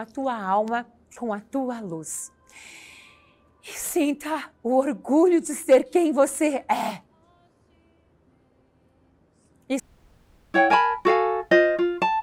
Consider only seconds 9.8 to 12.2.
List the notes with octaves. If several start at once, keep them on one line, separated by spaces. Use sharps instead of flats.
E4 C#5 F#5 G5
A#4 G#5 A5 B5
F#4 A4 F5 G#5
F4 C5 D#5
F4
A5